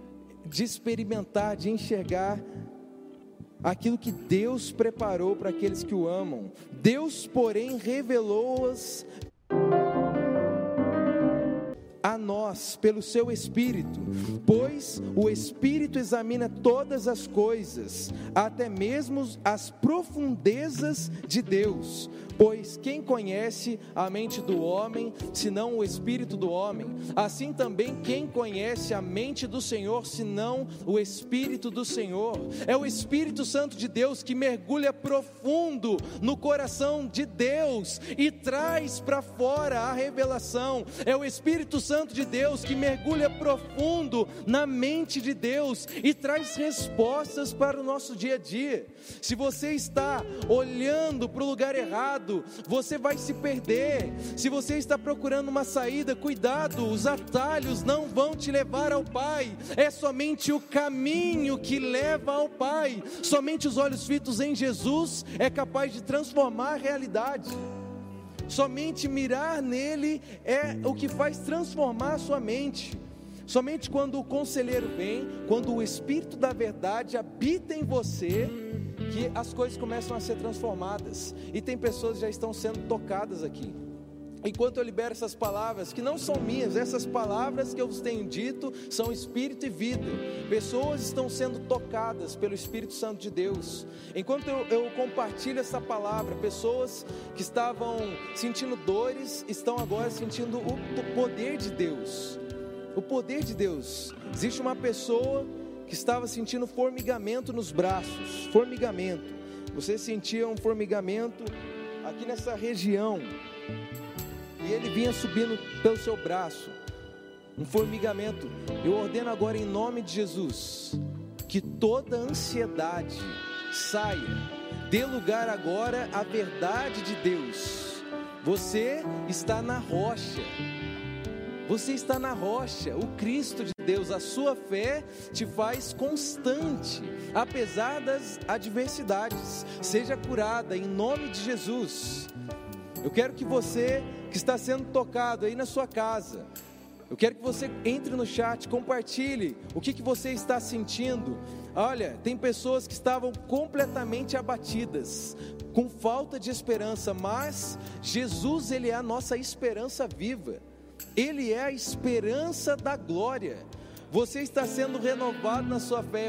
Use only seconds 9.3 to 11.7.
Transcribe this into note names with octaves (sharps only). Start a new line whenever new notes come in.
F2 D3 F3 G4
F4
D2 D3 F3 C4
D4
C4
G2 F3 D4
G2 D#3 D4
D#4
D4
D2 C3 D#3 C4
C4